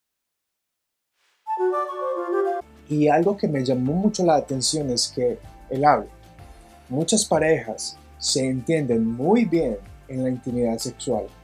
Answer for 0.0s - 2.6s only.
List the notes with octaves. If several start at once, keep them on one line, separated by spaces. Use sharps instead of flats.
A5
F#4
D5
C#6
C5
F4
G4
F5